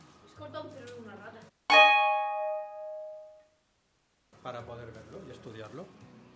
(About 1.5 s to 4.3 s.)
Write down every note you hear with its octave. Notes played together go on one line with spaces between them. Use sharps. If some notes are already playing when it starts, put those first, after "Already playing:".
D#5 G#5 C#6